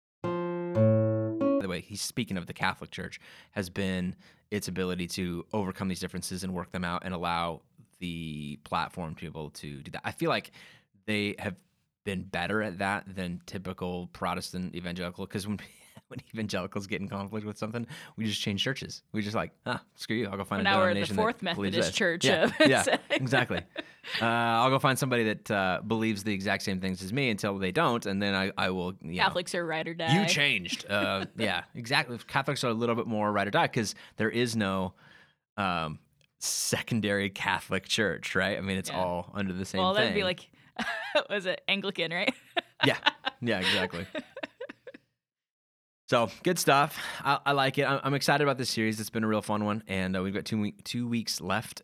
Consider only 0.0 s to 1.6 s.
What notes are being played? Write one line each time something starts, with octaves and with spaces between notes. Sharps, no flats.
F3
A2
C#4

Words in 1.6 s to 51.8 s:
the way, he's speaking of the Catholic Church has been its ability to overcome these differences and work them out and allow the platform to be able to do that. I feel like they have been better at that than typical Protestant evangelical because when when evangelicals get in conflict with something, we just change churches. We just like, ah, screw you. I'll go find Well, a now we're the denomination Fourth Methodist. Church Yeah, of- yeah, exactly. Uh, I'll go find somebody that uh, believes the exact same things as me until they don't, and then I, I will. You know, Catholics are ride or die. you changed. Uh, yeah, exactly. Catholics are a little bit more ride or die because there is no um, secondary Catholic church, right? I mean, it's Yeah. all under the same well, thing. that'd be like, was it Anglican, right? yeah, yeah, exactly. So good stuff. I, I like it. I'm, I'm excited about this series. It's been a real fun one, and uh, we've got two week, two weeks left